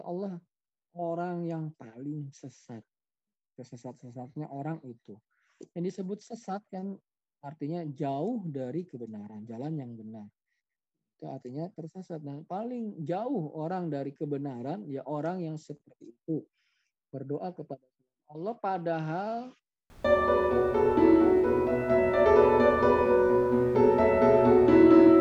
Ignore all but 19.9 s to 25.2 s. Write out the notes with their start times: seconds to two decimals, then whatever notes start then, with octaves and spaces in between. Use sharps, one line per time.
20.04 F#3 D5
20.28 F#3 B4
20.51 B2 F#4
20.74 B2 A4
20.97 F#3 E4
21.20 F#3 F#4
21.44 B2 B4
21.66 B2 E5
21.90 F#3 E5
22.13 F#3 D5
22.26 A4
22.36 B2 B4
22.59 B2 D5
22.82 F#3 B4
23.06 F#3
23.29 B2
23.52 B2
23.75 F#3 A4
23.98 F#3 E5
24.21 B2 A4
24.45 B2 F#4
24.68 F#3 E4
24.90 F#3 E4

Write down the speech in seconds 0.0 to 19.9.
Allah orang yang paling sesat. Sesat-sesatnya orang itu. Yang disebut sesat kan artinya jauh dari kebenaran, jalan yang benar. Itu artinya tersesat dan paling jauh orang dari kebenaran ya orang yang seperti itu. Berdoa kepada Allah padahal